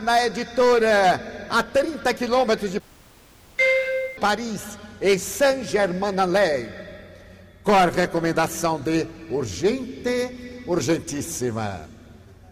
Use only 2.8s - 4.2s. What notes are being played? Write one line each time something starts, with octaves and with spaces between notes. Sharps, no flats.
C5 C7